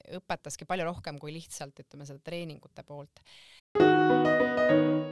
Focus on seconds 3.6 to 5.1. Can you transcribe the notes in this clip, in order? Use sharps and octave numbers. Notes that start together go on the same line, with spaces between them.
G#4
D#3 F#4
B3
D#5
B3
D#5
D#3 C#5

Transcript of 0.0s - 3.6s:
õpetaski palju rohkem kui lihtsalt ütleme seda treeningute poolt